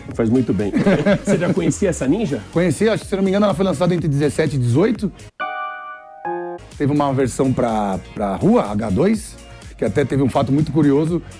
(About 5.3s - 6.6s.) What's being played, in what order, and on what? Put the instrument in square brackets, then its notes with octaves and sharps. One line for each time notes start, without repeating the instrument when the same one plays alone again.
[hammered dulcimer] D#5 F#5 G5 [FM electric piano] D6 F#6
[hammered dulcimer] F3 [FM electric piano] G#5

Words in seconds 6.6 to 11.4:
Teve uma versão para pra rua, H2, que até teve um fato muito curioso,